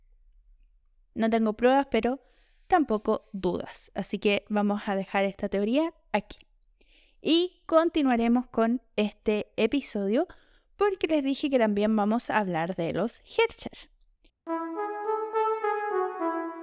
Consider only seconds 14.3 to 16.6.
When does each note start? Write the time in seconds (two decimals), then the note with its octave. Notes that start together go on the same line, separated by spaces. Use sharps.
14.48 E4
14.77 G#4
15.06 A4
15.34 A4
15.63 G#4
15.91 F#4
16.20 E4